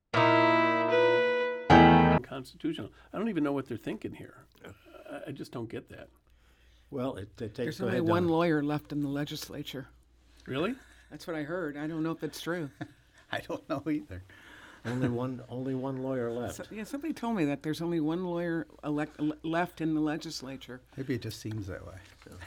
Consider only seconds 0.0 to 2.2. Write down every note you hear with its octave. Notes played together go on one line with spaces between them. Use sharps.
A#2 D#4 E4
B4
E2 D#3 A3 E4 G5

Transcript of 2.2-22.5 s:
unconstitutional. I don't even know what they're thinking here. I, I just don't get that. Well, it, it takes There's only ahead, one Don. lawyer left in the legislature. Really? That's what I heard. I don't know if it's true. I don't know either. Only one only one lawyer left. So, yeah, somebody told me that there's only one lawyer elect, left in the legislature. Maybe it just seems that way.